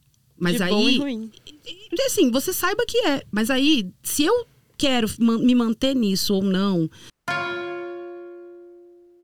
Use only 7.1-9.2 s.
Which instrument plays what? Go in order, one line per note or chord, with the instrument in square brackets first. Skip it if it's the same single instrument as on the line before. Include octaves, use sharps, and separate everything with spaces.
[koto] F4 C#5